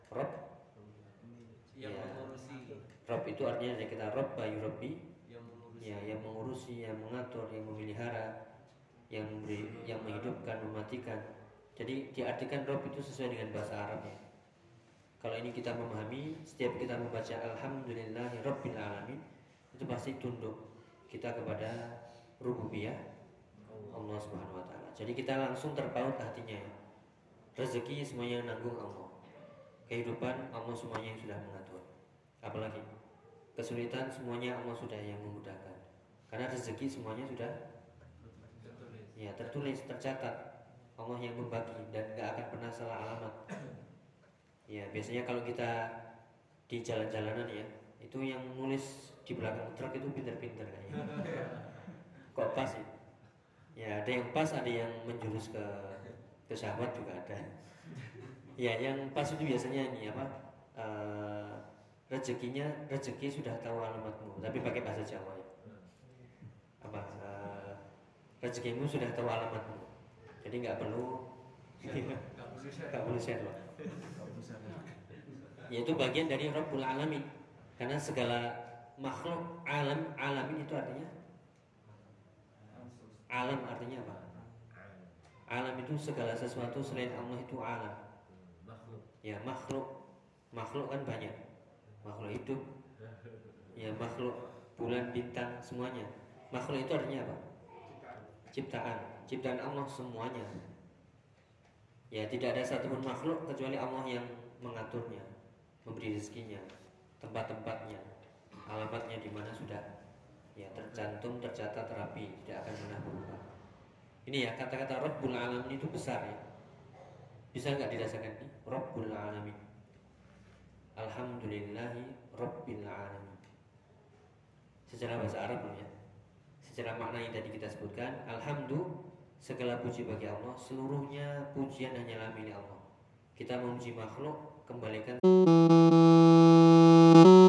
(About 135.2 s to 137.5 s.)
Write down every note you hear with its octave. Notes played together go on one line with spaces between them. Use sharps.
F#3
E3
E3
E3
E3
F#3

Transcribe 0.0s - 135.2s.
Rabb yang Ya. mengurusi. Rabb itu artinya dari kita Rabb bayu yang mengurusi. Ya yang mengurusi yang mengatur yang memelihara yang memberi yang menghidupkan mematikan. Jadi diartikan Rabb itu sesuai dengan bahasa Arab ya kalau ini kita memahami setiap kita membaca Alhamdulillahi Rabbil Alamin itu pasti tunduk kita kepada rububiyah Allah Subhanahu wa taala. Jadi kita langsung terpaut hatinya. Rezeki semuanya nanggung Allah. Kehidupan Allah semuanya yang sudah mengatur. Apalagi kesulitan semuanya Allah sudah yang memudahkan. Karena rezeki semuanya sudah tertulis ya tertulis, tercatat. Allah yang membagi dan gak akan pernah salah alamat. Ya biasanya kalau kita di jalan-jalanan ya itu yang nulis di belakang truk itu pinter-pinter kayaknya. Kok pas ya? Ya ada yang pas, ada yang menjurus ke ke syahwat juga ada. Ya yang pas itu biasanya ini apa? eh, rezekinya rezeki sudah tahu alamatmu, tapi pakai bahasa Jawa ya. Apa? eh, rezekimu sudah tahu alamatmu, jadi nggak perlu nggak perlu share nggak perlu share loh. Yaitu bagian dari Rabbul Alamin. Karena segala makhluk alam alamin itu artinya alam artinya apa? Alam itu segala sesuatu selain Allah itu alam. Ya makhluk makhluk kan banyak. Makhluk hidup, ya makhluk bulan bintang semuanya. Makhluk itu artinya apa? Ciptaan, ciptaan Allah semuanya. Ya tidak ada satupun makhluk kecuali Allah yang mengaturnya, memberi rezekinya, tempat-tempatnya, alamatnya di mana sudah ya tercantum, tercatat rapi, tidak akan pernah berubah. Ini ya kata-kata Rabbul Alamin itu besar ya. Bisa nggak dirasakan nih? Rabbul Alamin. Alhamdulillahi Rabbil Alamin. Secara bahasa Arab ya. Secara makna yang tadi kita sebutkan, Alhamdulillah segala puji bagi Allah, seluruhnya pujian hanyalah milik Allah. Kita memuji makhluk, kembalikan